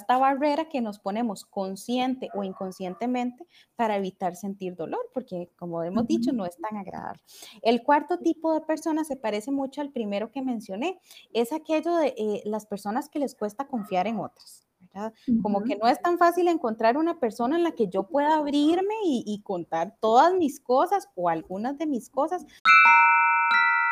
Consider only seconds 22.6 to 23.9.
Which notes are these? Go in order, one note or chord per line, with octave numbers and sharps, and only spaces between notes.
E6 F#6 C7 D7 E7
A#5 C7
F6 B6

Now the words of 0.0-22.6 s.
Esta barrera que nos ponemos consciente o inconscientemente para evitar sentir dolor, porque como hemos dicho, no es tan agradable. El cuarto tipo de persona se parece mucho al primero que mencioné, es aquello de eh, las personas que les cuesta confiar en otras. Como que no es tan fácil encontrar una persona en la que yo pueda abrirme y, contar todas mis cosas o algunas de mis cosas,